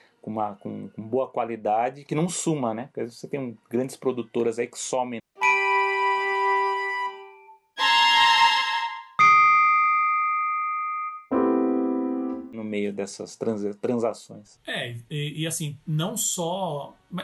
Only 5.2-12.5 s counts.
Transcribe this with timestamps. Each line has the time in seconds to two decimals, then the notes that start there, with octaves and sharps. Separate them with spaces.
5.42 G4 A5 B5 D7 D#7
7.78 A5 A#5 C6 E6 G#6
9.19 D#6 C7 D7
11.31 A3 B3 C4 E4 G4 A4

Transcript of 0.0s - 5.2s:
Com, uma, com, com, boa qualidade, que não suma, né? Porque você tem grandes produtoras aí que somem